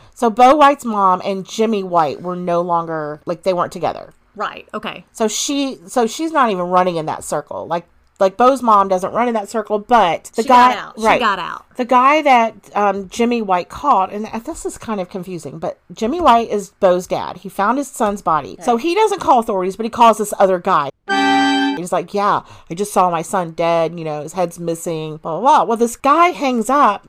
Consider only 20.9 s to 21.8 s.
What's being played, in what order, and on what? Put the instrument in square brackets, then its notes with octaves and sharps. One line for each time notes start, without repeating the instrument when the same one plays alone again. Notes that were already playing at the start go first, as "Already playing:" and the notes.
[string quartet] G#3 G5 A5 [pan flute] C#4 [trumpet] G4 [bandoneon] G6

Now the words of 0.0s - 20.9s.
So Bo White's mom and Jimmy White were no longer like they weren't together. Right. Okay. So she so she's not even running in that circle. Like like Bo's mom doesn't run in that circle, but the She guy got out. She right got out. the guy that um, Jimmy White caught, and this is kind of confusing, but Jimmy White is Bo's dad. He found his son's body. So he doesn't call authorities, but he calls this other guy.